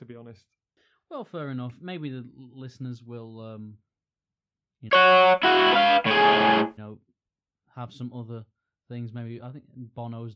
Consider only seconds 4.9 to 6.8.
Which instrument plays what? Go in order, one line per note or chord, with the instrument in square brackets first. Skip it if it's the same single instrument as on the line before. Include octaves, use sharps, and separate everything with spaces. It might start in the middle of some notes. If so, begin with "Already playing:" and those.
[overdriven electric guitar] C#5 F#5
E4 F#4
B4 F5
A2 G#4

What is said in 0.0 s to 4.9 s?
To be honest, Well, fair enough. Maybe the listeners will, um, you